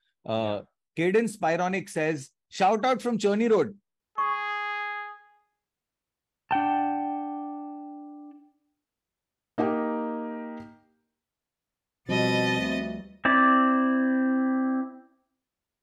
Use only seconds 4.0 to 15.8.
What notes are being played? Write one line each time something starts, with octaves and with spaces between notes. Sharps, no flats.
G#4 C#6
D4 F#5 G5 A5
A#3 D#4 G4 G5
B2 F3 G3 B3 C4 D#5 A6
D2
C4 E4 D5